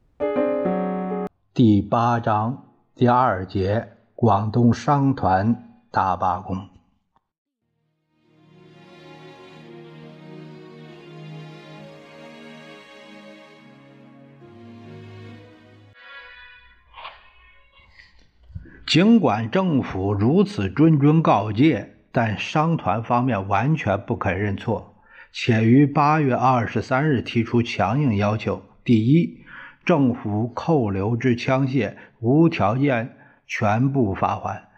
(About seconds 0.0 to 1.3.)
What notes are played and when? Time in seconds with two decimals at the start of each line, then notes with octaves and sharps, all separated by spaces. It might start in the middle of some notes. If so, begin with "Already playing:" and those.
0.20 D4 G#4
0.36 C4 D4
0.65 F#3
1.10 G#4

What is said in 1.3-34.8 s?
第八章第二节：广东商团大罢工。尽管政府如此谆谆告诫，但商团方面完全不肯认错，且于八月二十三日提出强硬要求：第一，政府扣留之枪械无条件全部发还；